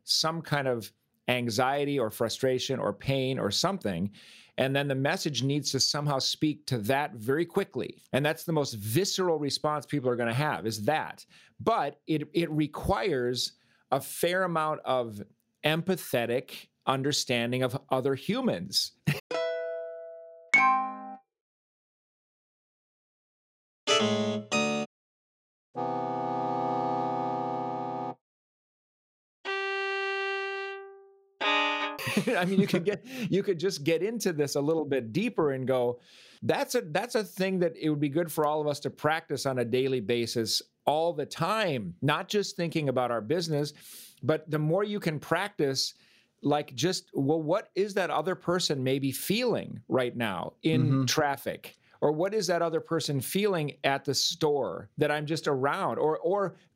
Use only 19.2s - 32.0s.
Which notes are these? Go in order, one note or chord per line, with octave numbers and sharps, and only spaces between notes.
B4 E5
G#3 C4 G5 C#7
D4 G#4 A4 D5 E5
A2 G#3
D2 A#5 D#6
C3 E3 B3
G4
G#3 D4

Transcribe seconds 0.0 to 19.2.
some kind of anxiety or frustration or pain or something. And then the message needs to somehow speak to that very quickly. And that's the most visceral response people are going to have is that. But it, it requires a fair amount of empathetic understanding of other humans.